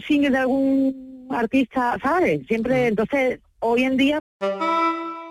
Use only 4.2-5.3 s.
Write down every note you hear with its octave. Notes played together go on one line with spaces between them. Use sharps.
G3
E4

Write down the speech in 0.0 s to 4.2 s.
single de algún artista, ¿sabes? Siempre, entonces, hoy en día,